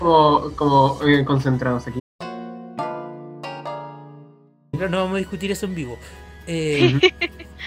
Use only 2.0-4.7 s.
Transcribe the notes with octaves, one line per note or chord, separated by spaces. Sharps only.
F3 A#3 F#4 C5 C#5
D3 F4 B4 D#5 F5 A5 D6
C#4 G4 A#4
G#4 D5 F5 A#5 D6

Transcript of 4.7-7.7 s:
no, no vamos a discutir eso en vivo. Eh,